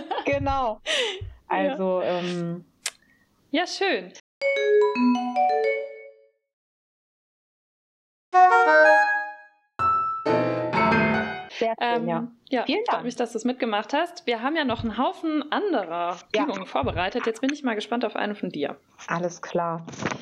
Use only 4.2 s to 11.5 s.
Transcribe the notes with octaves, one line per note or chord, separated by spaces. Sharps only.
C#5
G#4
B5
B3
F#5
D5
A4
C#5
F#4
A#4
D#4
G#5
E6
B2 E3 C4 D#4 A4
G1 F#2 A3 A#5 E6 C#7
D#1 G2 A3 G6 C7 D#7
F#5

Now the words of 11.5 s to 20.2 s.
Sehr schön, ähm, ja. Ja, Vielen freut Dank. mich, dass du es mitgemacht hast. Wir haben ja noch einen Haufen anderer ja. Übungen vorbereitet. Jetzt bin ich mal gespannt auf eine von dir. Alles klar.